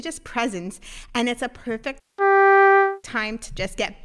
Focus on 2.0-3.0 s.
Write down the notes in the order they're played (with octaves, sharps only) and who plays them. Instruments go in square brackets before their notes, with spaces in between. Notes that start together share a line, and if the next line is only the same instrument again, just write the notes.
[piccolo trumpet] G4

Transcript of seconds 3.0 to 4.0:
time to just get